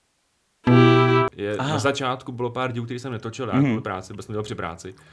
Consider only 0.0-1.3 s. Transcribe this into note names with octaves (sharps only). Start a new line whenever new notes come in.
B2 E4 G4